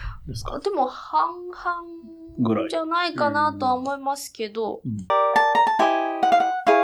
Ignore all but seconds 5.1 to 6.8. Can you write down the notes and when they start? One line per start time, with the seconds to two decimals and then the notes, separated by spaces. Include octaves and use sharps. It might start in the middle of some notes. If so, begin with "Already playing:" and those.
Already playing: G4 A#4 D5
5.36 A5
5.55 A#5
5.67 A5
5.79 E4 G4 C5 D#5 G#5
6.23 F#5
6.32 F5
6.40 F#5
6.67 E4 G#4 C#5 F5